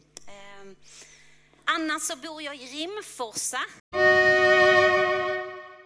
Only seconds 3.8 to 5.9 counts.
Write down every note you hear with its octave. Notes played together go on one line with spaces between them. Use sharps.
F#4 D#5